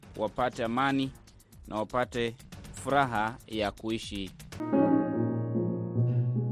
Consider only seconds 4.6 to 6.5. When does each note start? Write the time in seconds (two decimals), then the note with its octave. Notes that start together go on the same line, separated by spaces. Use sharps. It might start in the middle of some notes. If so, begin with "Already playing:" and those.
Already playing: A#2 D#4
4.72 F3 G#3 C#4
4.79 D#4
4.86 C#4
5.13 A#2
5.55 F3 G#3
5.95 B2
6.36 G#3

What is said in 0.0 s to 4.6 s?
wapate amani na wapate furaha ya kuishi